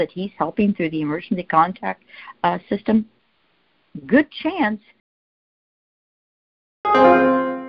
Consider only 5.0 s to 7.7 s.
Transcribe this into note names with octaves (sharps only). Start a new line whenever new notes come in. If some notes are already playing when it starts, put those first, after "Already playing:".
G#4
C4
F4
C4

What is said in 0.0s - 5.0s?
that he's helping through the emergency contact uh, system, good chance